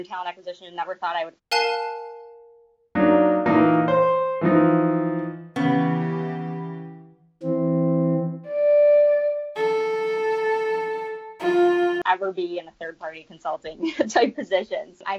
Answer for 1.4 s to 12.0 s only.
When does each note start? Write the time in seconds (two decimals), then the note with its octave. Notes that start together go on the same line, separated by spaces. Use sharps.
1.51 A#4 F5 G#5 A5 F#6 C7
2.95 F#3 A#3 D4 D#4
3.46 A#2 E3 A#3 D#4
3.88 C5
4.41 E3 F3 D#4
5.56 C#3 E3 B3 G4
7.43 E3 C4
8.49 D5
9.56 A4
11.40 F4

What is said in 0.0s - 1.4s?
and talent acquisition and never thought I would